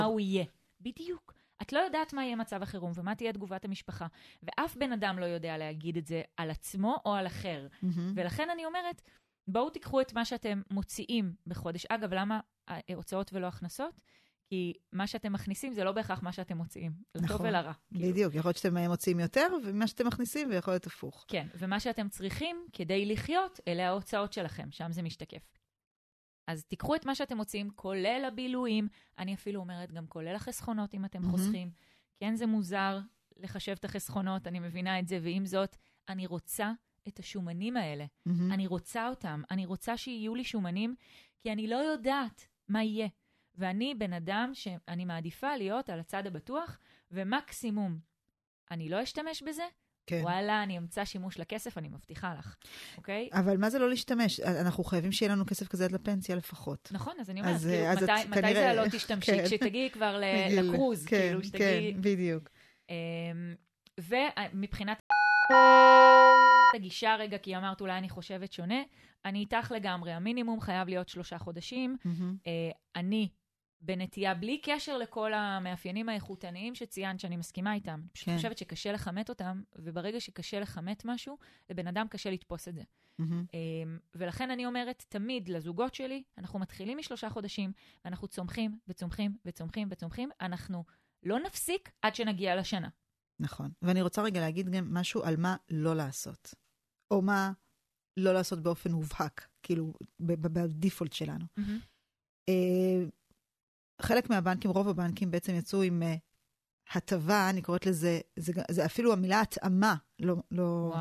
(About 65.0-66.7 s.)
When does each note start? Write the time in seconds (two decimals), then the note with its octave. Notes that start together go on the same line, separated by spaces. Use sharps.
65.10 G#5 F#6
65.51 C4 B5 F6 A#6